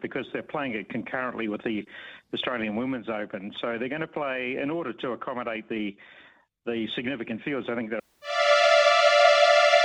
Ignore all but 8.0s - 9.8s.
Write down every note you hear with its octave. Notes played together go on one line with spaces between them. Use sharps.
D5 E5 F5